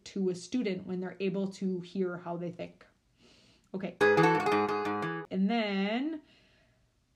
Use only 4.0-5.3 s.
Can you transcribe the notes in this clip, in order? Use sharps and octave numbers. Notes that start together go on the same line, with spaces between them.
G#2 G#4 B4
E3 G#4
F#4 A4
G#2
F#4
G#4
G#2
G#2 G#4
G#2
E3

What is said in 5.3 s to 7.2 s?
and then